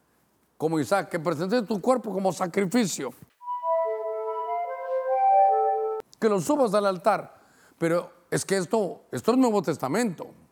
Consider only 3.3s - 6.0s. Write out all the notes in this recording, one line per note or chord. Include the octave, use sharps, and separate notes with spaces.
B5
E5
A4
A4
B5
F5
C5
C5
G5
D5
A4
A4